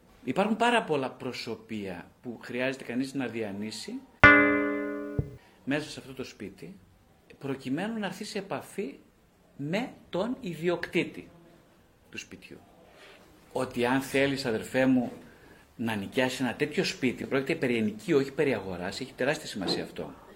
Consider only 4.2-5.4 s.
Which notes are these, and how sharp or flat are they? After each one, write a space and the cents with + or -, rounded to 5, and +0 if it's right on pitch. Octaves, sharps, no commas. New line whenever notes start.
G#3 +0 D4 -15 C5 +0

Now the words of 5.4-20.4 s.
μέσα σε αυτό το σπίτι προκειμένου να έρθει σε επαφή με τον ιδιοκτήτη του σπιτιού. Ότι αν θέλεις αδερφέ μου να νοικιάσει ένα τέτοιο σπίτι, πρόκειται περί ενοικίου, όχι περί αγοράς, έχει τεράστια σημασία αυτό.